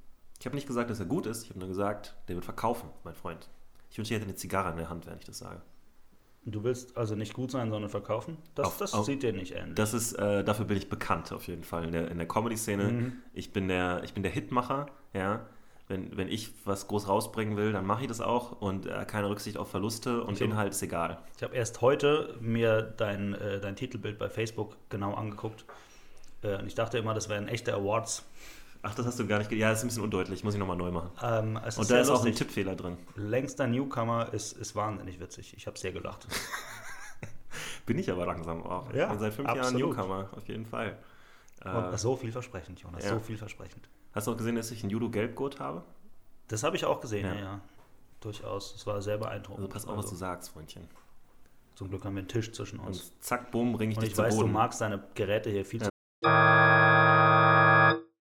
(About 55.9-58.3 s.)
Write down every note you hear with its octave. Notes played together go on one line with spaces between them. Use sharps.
A2 D#3 D6 D#6 G#6